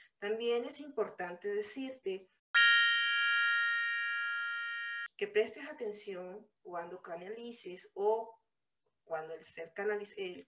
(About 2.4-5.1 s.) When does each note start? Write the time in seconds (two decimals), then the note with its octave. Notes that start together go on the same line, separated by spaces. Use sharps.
2.55 F6 G#6 A#6 D7 F7 G7